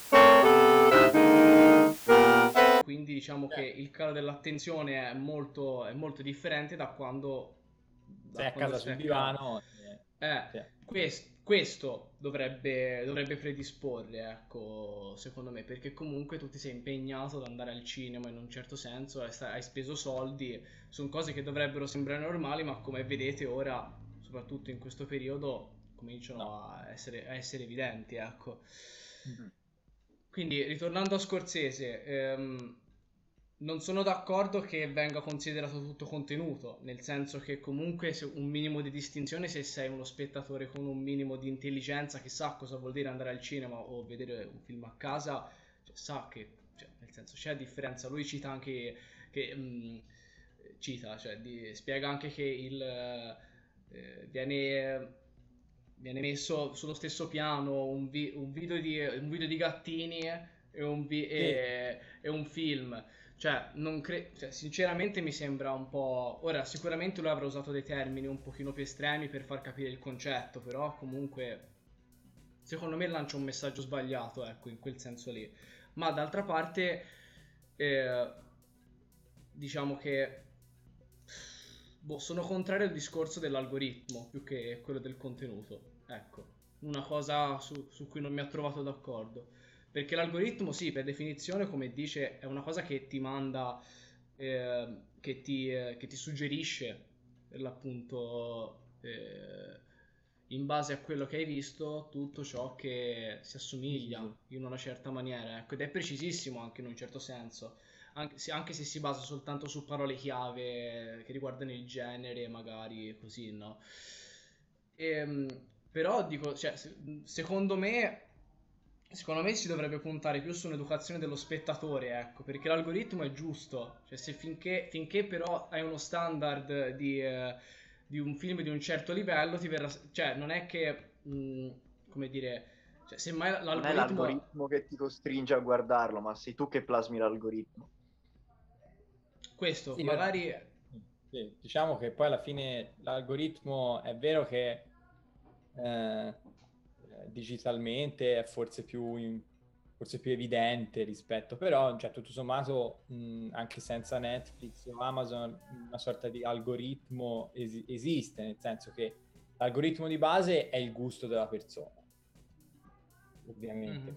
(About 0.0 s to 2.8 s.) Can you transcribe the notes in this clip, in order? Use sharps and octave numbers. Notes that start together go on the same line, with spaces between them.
A3 C4 A#4 C#5
C3 B3 G4 A4
D2 A2 C3 D#4 E5
D3 D#3 G#3 A#3 D#4
A#2 B3 G4 A#4
B3 C4 A4 B4 C5 E5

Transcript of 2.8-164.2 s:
quindi diciamo che il calo dell'attenzione è molto, è molto differente da quando... da Sei a quando casa sul a casa. divano. eh, Eh, sì. quest- questo dovrebbe, dovrebbe predisporre, ecco, secondo me, perché comunque tu ti sei impegnato ad andare al cinema in un certo senso, hai, speso soldi, sono cose che dovrebbero sembrare normali, ma come vedete ora, soprattutto in questo periodo, cominciano No. a essere, a essere evidenti, ecco. Mhm. Quindi, ritornando a Scorsese, ehm, non sono d'accordo che venga considerato tutto contenuto, nel senso che comunque un minimo di distinzione se sei uno spettatore con un minimo di intelligenza che sa cosa vuol dire andare al cinema o vedere un film a casa, cioè, sa che, cioè, nel senso c'è differenza. Lui cita anche che, mh, cita, cioè, di- spiega anche che il, eh, viene, viene messo sullo stesso piano un, vi- un video, di, un video di gattini e un, vi- e- e un film. Cioè, cre- cioè, sinceramente mi sembra un po'... Ora, sicuramente lui avrà usato dei termini un pochino più estremi per far capire il concetto, però comunque secondo me lancia un messaggio sbagliato, ecco, in quel senso lì. Ma d'altra parte, eh, diciamo che boh, sono contrario al discorso dell'algoritmo più che quello del contenuto. Ecco, una cosa su, su cui non mi ha trovato d'accordo. Perché l'algoritmo, sì, per definizione, come dice, è una cosa che ti manda, eh, che ti, eh, che ti suggerisce, per l'appunto, eh, in base a quello che hai visto, tutto ciò che si assomiglia in una certa maniera. Ecco, ed è precisissimo anche in un certo senso, anche se, anche se si basa soltanto su parole chiave che riguardano il genere, magari così, no? Ehm, però dico, cioè, se- secondo me, secondo me si dovrebbe puntare più su un'educazione dello spettatore, ecco, perché l'algoritmo è giusto, cioè se finché, finché però hai uno standard di, eh, di un film di un certo livello, ti verrà, cioè non è che, mh, come dire, cioè, semmai Non è l'algoritmo... l'algoritmo che ti costringe a guardarlo, ma sei tu che plasmi l'algoritmo. Questo, Sì, magari... Sì, diciamo che poi alla fine l'algoritmo è vero che eh, digitalmente è forse più, in- forse più evidente rispetto, però cioè, tutto sommato mh, anche senza Netflix o Amazon una sorta di algoritmo esi- esiste, nel senso che l'algoritmo di base è il gusto della persona. Ovviamente, Mhm.